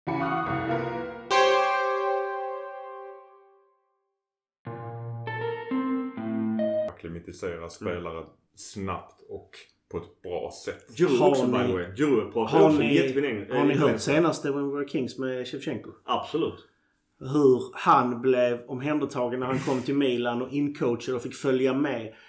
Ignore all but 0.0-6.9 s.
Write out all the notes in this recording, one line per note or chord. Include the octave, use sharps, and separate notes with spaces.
E2 C#3 F#4 G#5 B5 C#7
F5 F#5 C#6 D#6 F6 F#6
F1 C2
A#3 F4 A#4 B4
G4 C5 C#5 G5
A#2
A4
A#4
C4
A2
D#5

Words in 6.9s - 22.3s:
akklimatisera spelare snabbt och på ett bra sätt. Har också by the way. Juru pratar Har också ni, jättefin eng- har ni hört senaste When We Were Kings med Shevchenko? Absolut. Hur han blev omhändertagen när han kom till Milan och incoachad och fick följa med.